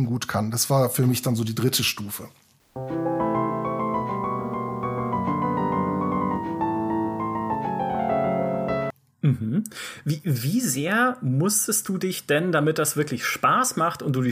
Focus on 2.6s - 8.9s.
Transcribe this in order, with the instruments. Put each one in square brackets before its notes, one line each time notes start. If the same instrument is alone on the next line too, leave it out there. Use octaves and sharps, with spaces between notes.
[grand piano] C3
E3
C4 G#5
A3 B5
C3 C6
E3
C4 C#6
A3 C6
B2 B5
G3 C6
B2 C#6
A#3
B2 C6
G3
B2 C#6
A#3 C6
F#2 B5
D3 C6
B3 B5
G3 A#5
F#2 C6
D3
B3 C#6
C6
G3 B5
A2 A#5
E3
A2 A5
A3
A2 A#5
E3
A2 C6
A3 A#5
C#3 A5
F#3 G#5
C4 G5
F#5
A3 F5
C#3 E5
F#3 F5
C4
A3
C#3 E5